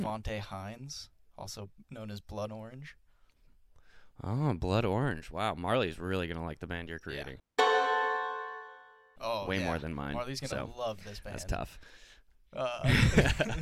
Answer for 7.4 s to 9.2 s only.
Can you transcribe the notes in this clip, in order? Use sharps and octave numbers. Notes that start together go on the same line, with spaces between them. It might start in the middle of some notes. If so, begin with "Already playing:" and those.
A4 C5 F#5 C#6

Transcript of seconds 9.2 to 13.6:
Oh, way yeah. more than mine. Marley's gonna so love this band. that's tough. Uh,